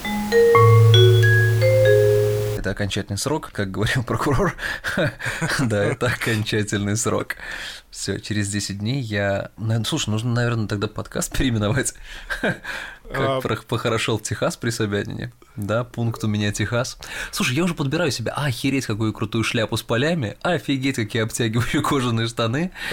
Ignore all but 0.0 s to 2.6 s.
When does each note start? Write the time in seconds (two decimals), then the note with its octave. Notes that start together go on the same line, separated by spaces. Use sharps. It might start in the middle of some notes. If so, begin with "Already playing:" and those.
0.05 G#3
0.32 A#4
0.55 A2
0.94 F#4
1.23 G#6
1.62 C5
1.85 G#4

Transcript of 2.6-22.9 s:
это окончательный срок, как говорил прокурор. Да, это окончательный срок. Все, через 10 дней я... Слушай, нужно, наверное, тогда подкаст переименовать. А. Как про- похорошел Техас при Собянине. Да, пункт у меня Техас. Слушай, я уже подбираю себе, а, охереть, какую крутую шляпу с полями, офигеть, какие обтягивающие кожаные штаны.